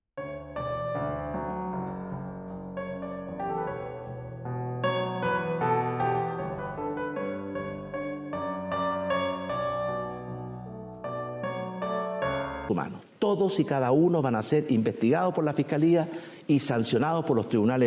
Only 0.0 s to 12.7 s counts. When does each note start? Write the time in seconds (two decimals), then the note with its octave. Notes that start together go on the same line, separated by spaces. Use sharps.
0.17 D2 C#5
0.56 E1 D5
0.95 D2
1.34 F#3
1.73 F#1
2.11 F#1
2.50 F#1
2.77 C#5
2.89 C#3
3.02 D5
3.28 E2
3.40 G4
3.49 A4
3.58 B4
3.66 E1 C#5
4.06 E1
4.45 B2
4.84 F#3 C#5
5.22 E2 B4
5.61 B2 A4
6.00 E2 G4
6.39 G1 C#5
6.59 B4
6.77 D3 A4
6.97 B4
7.16 G2 C#5
7.55 G1 C#5
7.94 D3 C#5
8.33 F#2 D5
8.71 F#2 D5
9.10 F#2 C#5
9.49 B1 D5
9.88 B2
10.27 B1
10.66 A3
11.04 B2 D5
11.43 F#3 C#5
11.82 A3 D5
12.22 C#2 C#5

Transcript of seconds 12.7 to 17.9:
humanos. Todos y cada uno van a ser investigados por la Fiscalía y sancionados por los tribunales